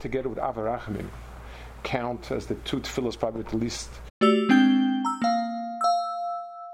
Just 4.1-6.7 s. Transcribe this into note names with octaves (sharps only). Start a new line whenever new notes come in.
A3 F#4 G4 D5 E6 F7
G#3 C4 D4 G5 G6 G7
A#5 E6
A#3 F5
F5 E6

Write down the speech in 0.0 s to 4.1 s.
together with Avarachimim count as the two tefillahs probably with the least